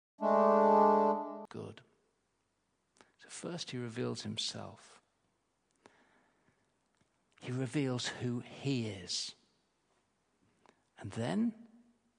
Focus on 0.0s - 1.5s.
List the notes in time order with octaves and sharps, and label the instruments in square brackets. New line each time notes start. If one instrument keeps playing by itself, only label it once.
[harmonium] G#3 A3 D4